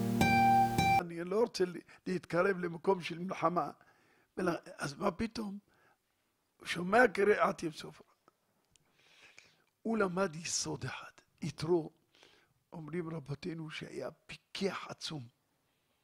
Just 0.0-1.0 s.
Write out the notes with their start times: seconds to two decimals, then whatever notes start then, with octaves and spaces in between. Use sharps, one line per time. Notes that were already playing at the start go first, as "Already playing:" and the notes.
Already playing: A#2 G3 A#3
0.21 G5
0.78 G5